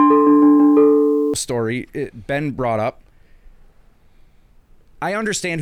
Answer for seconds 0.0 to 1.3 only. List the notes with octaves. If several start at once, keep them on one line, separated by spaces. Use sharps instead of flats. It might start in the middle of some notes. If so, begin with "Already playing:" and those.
Already playing: D4 C6
A4
D4
D4
D4
A4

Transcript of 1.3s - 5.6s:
story, it, Ben brought up. I understand